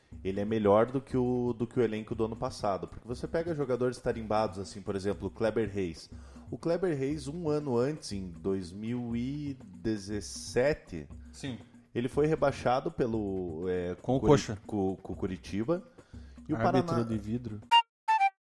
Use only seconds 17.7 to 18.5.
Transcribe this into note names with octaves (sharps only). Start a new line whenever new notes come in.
A#5
A5
G5